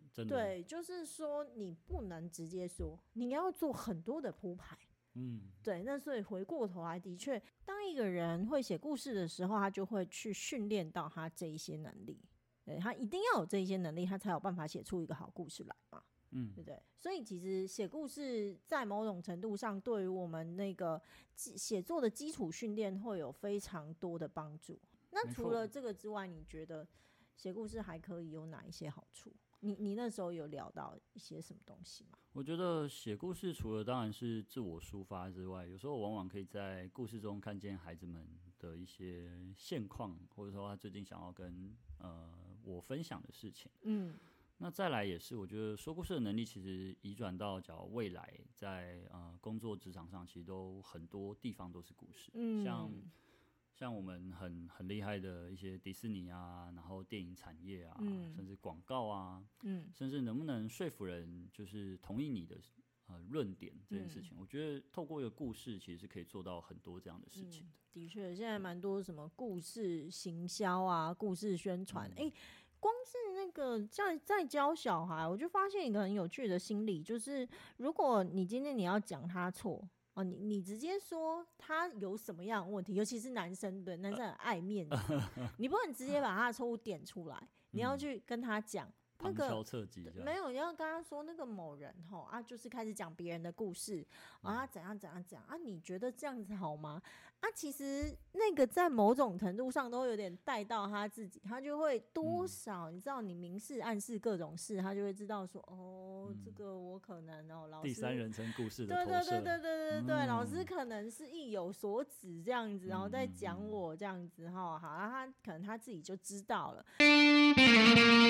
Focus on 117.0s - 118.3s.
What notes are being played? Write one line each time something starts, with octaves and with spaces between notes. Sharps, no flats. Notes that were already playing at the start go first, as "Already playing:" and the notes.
Already playing: D4
C4
A#3
A3
A#3
A#3